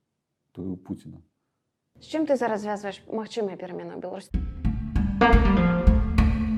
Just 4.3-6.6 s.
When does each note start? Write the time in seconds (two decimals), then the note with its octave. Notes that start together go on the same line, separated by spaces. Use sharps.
4.34 C4
4.65 A3
4.96 G3
5.21 A#3
5.33 A3
5.45 G3
5.56 F3
5.87 A3
6.18 A3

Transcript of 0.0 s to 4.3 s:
То і у Пуціна. З чим ти зараз зв'язуєш магчымыя перамены ў Беларусі?